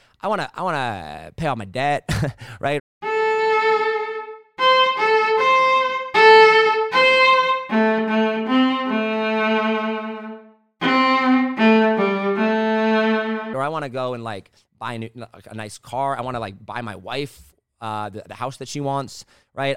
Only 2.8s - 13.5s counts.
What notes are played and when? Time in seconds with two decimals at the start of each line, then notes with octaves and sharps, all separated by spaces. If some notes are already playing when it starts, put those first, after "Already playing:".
3.03 A4
4.59 C5
4.98 A4
5.38 C5
6.15 A4
6.92 C5
7.70 A3
8.09 A3
8.47 C4
8.87 A3
10.81 C4
11.57 A3
11.97 G3
12.36 A3